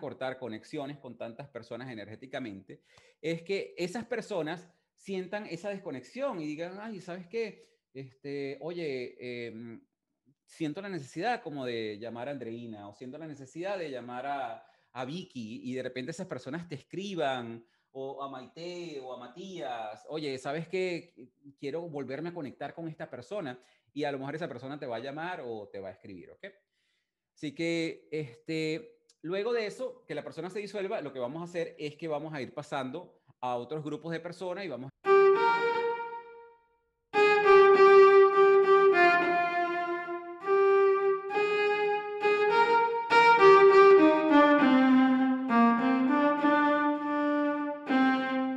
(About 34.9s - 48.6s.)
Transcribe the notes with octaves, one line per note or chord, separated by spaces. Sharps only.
G4
A#4
G#4
G4
G4
G4
G4
F4
F4
G4
G#4
G#4
A#4
A#4
G4
G4
D#4
D4
C4
A#3
C4
D4
D4
D4
C4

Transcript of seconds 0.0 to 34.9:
cortar conexiones con tantas personas energéticamente, es que esas personas sientan esa desconexión y digan, ay, ¿sabes qué? Este, oye, em, siento la necesidad como de llamar a Andreina o siento la necesidad de llamar a, a Vicky y de repente esas personas te escriban o a Maite o a Matías, oye, ¿sabes qué? Quiero volverme a conectar con esta persona y a lo mejor esa persona te va a llamar o te va a escribir, ¿ok? Así que, este, luego de eso, que la persona se disuelva, lo que vamos a hacer es que vamos a ir pasando a otros grupos de personas y vamos